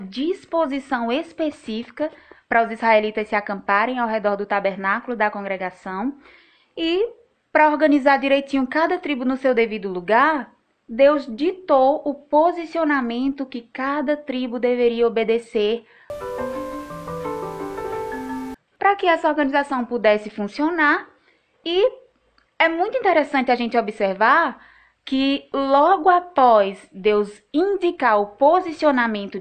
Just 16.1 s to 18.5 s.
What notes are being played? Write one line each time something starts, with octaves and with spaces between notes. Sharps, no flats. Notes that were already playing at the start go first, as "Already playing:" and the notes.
Already playing: D5
G4 B4
B3 C5
D4
D4
E3
E3 B4
D4 A4
E3 G4
D4 G4
A4 B4
G4
A4 B4
C4
C4